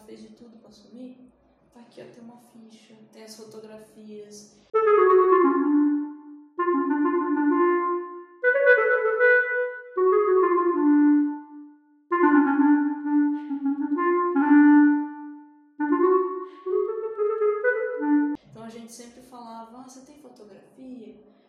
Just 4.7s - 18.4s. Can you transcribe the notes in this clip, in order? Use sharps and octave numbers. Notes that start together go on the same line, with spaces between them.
A4
G#4
F#4
F#4
F#4
F4
C#4
D4
F4
C#4
D4
F4
D4
D4
F4
B4
C#5
B4
A4
B4
A4
B4
F#4
G#4
F#4
F4
F4
D4
F4
D4
C#4
C#4
D4
D4
C#4
C#4
D4
F4
C#4
D4
D4
F4
F#4
F#4
G#4
A4
A4
G#4
A4
G#4
B4
A4
D4